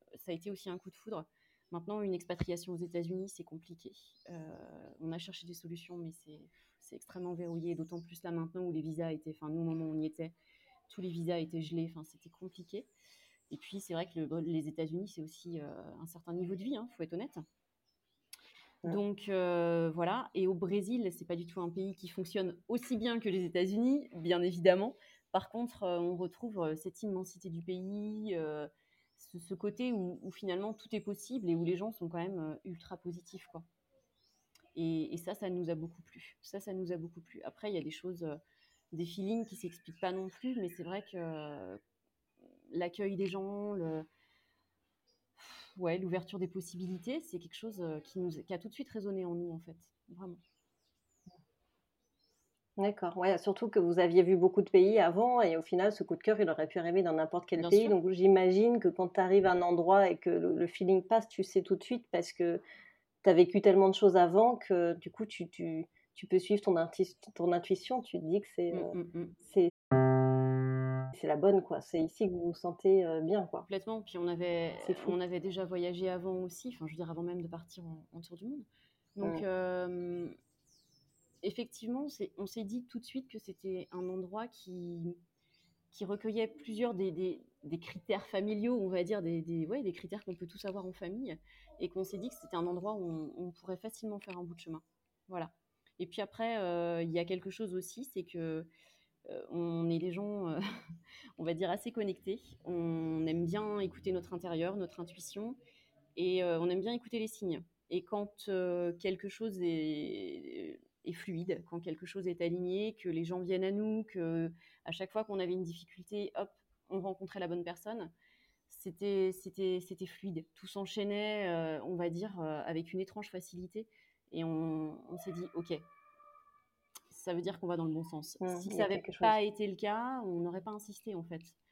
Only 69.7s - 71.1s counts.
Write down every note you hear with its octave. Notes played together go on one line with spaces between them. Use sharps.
C3